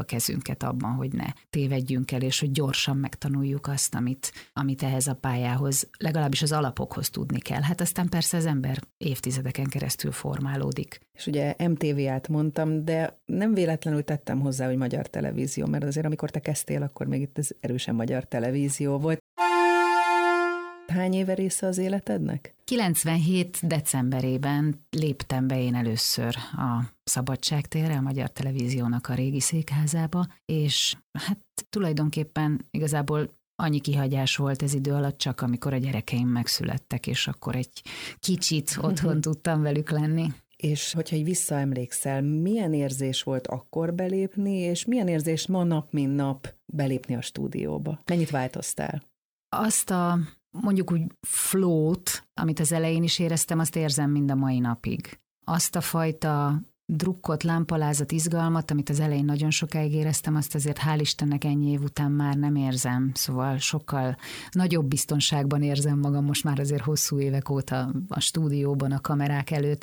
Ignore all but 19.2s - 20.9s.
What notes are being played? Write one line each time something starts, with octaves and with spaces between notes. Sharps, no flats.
F4 A5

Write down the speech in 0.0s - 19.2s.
a kezünket abban, hogy ne tévedjünk el, és hogy gyorsan megtanuljuk azt, amit, amit ehhez a pályához, legalábbis az alapokhoz tudni kell. Hát aztán persze az ember évtizedeken keresztül formálódik. És ugye MTV-át mondtam, de nem véletlenül tettem hozzá, hogy magyar televízió, mert azért amikor te kezdtél, akkor még itt ez erősen magyar televízió televízió volt.